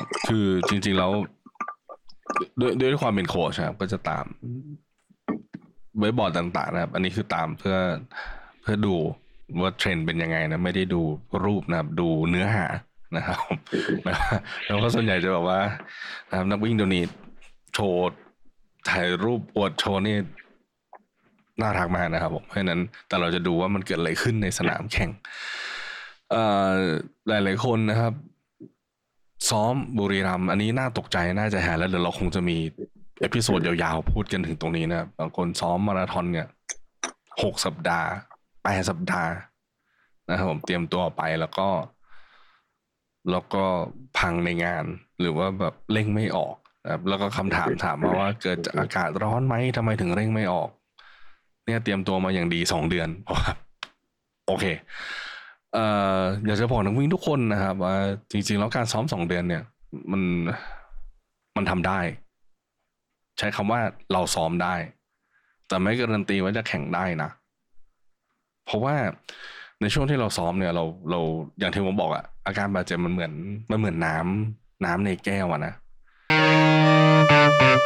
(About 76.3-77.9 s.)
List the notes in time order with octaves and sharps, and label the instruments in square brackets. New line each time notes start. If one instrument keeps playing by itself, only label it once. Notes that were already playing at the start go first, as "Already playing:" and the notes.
Already playing: [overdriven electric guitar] D#3
[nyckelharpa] C#5
D5
[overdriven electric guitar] D3
C3